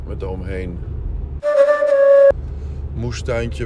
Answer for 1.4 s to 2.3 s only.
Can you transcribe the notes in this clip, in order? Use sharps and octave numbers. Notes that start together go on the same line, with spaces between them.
D5
C#5
D5
D5
C#5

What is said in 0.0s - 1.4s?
met daaromheen